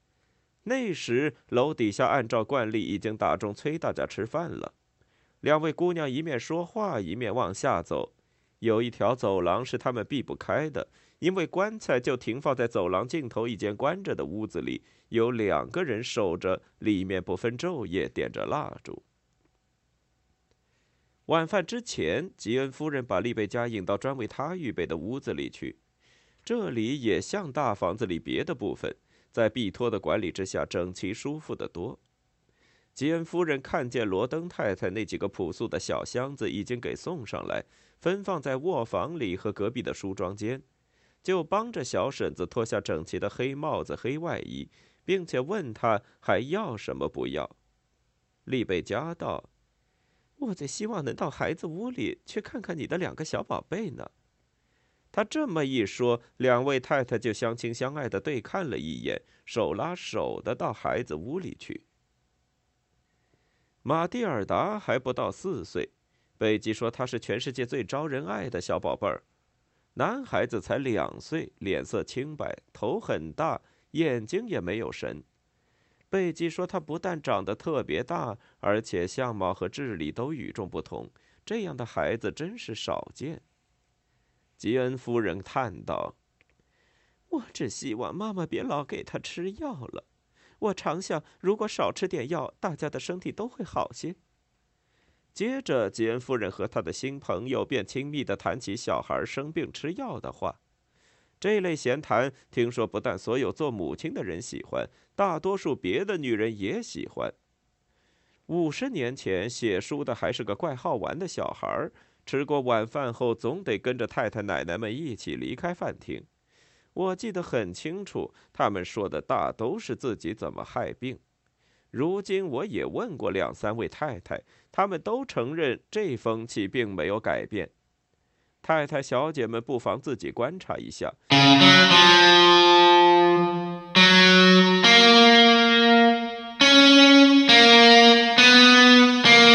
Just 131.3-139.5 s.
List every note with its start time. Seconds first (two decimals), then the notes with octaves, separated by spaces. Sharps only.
131.32 C#3
131.61 F#3
131.91 F3
133.96 F#3
134.84 A#3
136.61 C#4
137.49 A#3
138.38 B3
139.25 A#3